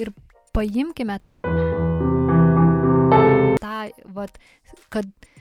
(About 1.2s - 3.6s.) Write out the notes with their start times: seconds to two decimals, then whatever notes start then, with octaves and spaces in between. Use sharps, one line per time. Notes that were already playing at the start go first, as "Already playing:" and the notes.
1.44 E2 B4
1.72 E2
2.00 C3
2.28 E3
2.56 E3
2.83 C3
3.12 C#2 A4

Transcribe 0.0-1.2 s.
ir paimkime